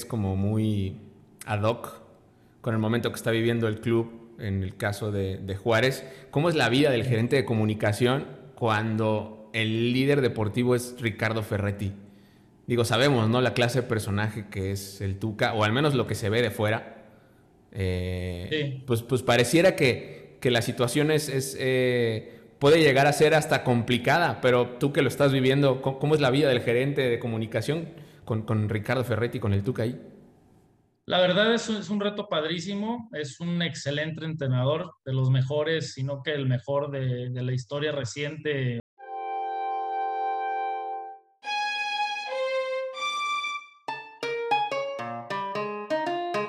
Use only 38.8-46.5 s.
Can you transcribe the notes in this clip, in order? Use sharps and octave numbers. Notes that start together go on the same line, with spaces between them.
F4 G4 A4 C5 G5
G#5
C5
D6
A5
A#4
G#5
C#5
A#2
G3
G#3
D#4
F4
G#3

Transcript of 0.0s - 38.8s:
como muy ad hoc con el momento que está viviendo el club, en el caso de, de Juárez. ¿Cómo es la vida del gerente de comunicación cuando el líder deportivo es Ricardo Ferretti? Digo, sabemos, ¿no? La clase de personaje que es el Tuca, o al menos lo que se ve de fuera. Eh, sí. pues, pues pareciera que, que la situación es, es eh, puede llegar a ser hasta complicada, pero tú que lo estás viviendo, ¿cómo, cómo es la vida del gerente de comunicación con, con, Ricardo Ferretti, con el Tuca ahí? La verdad es, es un reto padrísimo, es un excelente entrenador, de los mejores, sino que el mejor de, de la historia reciente,